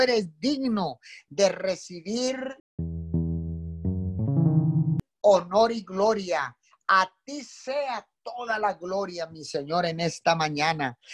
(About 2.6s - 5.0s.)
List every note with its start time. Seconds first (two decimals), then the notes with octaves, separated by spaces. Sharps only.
2.79 E2
3.14 E2
3.85 F#2
4.19 A2
4.28 C#3
4.37 E3
4.46 D#3